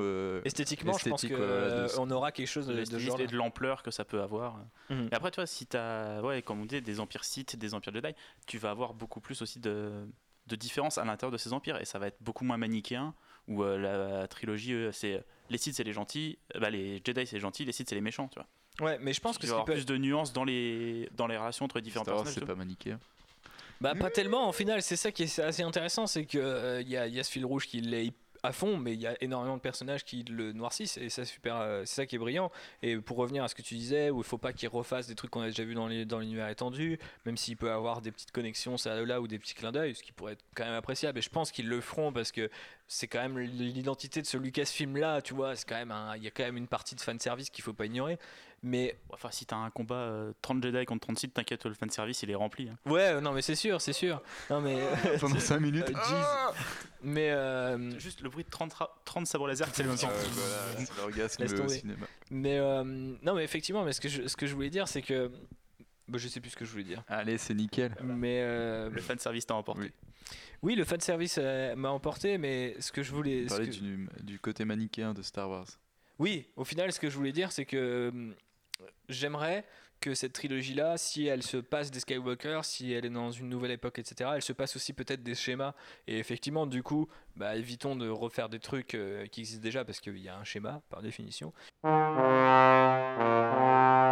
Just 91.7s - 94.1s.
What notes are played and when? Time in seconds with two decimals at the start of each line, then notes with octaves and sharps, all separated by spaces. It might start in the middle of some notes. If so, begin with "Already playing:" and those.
91.84 D#3
92.16 C3
93.17 A#2
93.51 C3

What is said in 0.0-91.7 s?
euh, esthétiquement, je pense de euh, aura quelque chose de, de, de genre. et de l'ampleur que ça peut avoir. Mhm. Et après, tu vois, si tu as, ouais, comme on dit, des empires Sith, des empires Jedi, tu vas avoir beaucoup plus aussi de, de différences à l'intérieur de ces empires. Et ça va être beaucoup moins manichéen, où euh, la trilogie, euh, c'est les Sith, c'est les gentils, euh, bah, les Jedi, c'est les gentils, les Sith, c'est les méchants, tu vois. Ouais, mais je pense que qui avoir peut plus de nuances dans les, dans les relations entre les différents personnages. c'est pas manichéen. Bah pas tellement, au final, c'est ça qui est assez intéressant, c'est que euh, il y, a, il y a ce fil rouge qui l'est à fond, mais il y a énormément de personnages qui le noircissent, et c'est super, euh, c'est ça qui est brillant. Et pour revenir à ce que tu disais, où il faut pas qu'il refasse des trucs qu'on a déjà vu dans les- dans l'univers étendu, même s'il peut avoir des petites connexions ça là ou des petits clins d'œil, ce qui pourrait être quand même appréciable. Et je pense qu'ils le feront parce que c'est quand même l'identité de ce Lucasfilm là, tu vois, c'est quand même il y a quand même une partie de fanservice qu'il faut pas ignorer. Mais Enfin, si t'as un combat euh, 30 Jedi contre 30 Sith, t'inquiète, le fanservice, il est rempli. hein. ouais, euh, non mais c'est sûr, c'est sûr. Non mais Pendant 5 minutes. Euh, jeez. mais euh, Juste le bruit de 30, ra- 30 sabres laser, c'est le même temps. Euh, voilà, c'est l'orgasme Laisse au tomber. cinéma. Mais euh, non, mais effectivement, mais ce que je, ce que je voulais dire, c'est que bah, je sais plus ce que je voulais dire. Allez, c'est nickel. Mais euh, Le fanservice t'a emporté. Oui. oui, le fan service euh, m'a emporté, mais ce que je voulais, que- du, du côté manichéen de Star Wars. Oui, au final, ce que je voulais dire, c'est que euh, j'aimerais que cette trilogie-là, si elle se passe des Skywalker, si elle est dans une nouvelle époque, etc., elle se passe aussi peut-être des schémas. Et effectivement, du coup, bah, évitons de refaire des trucs euh, qui existent déjà parce qu'il y a un schéma par définition.